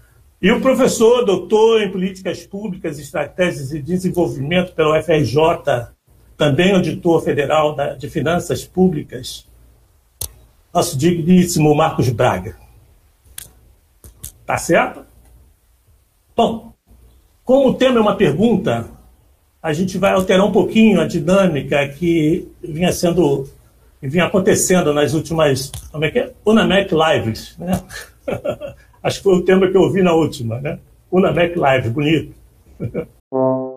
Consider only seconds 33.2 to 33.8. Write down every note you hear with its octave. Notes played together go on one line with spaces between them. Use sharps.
C3